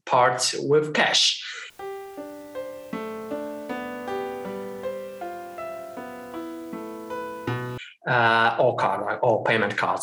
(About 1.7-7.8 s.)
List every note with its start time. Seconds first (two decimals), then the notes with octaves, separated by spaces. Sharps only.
1.79 G4
2.17 D4
2.55 C5
2.93 A3
3.31 D4
3.69 B3
4.08 G4
4.45 G3
4.83 C5
5.21 F4
5.58 E5
5.97 B3
6.34 E4
6.73 A3
7.10 B4
7.47 B2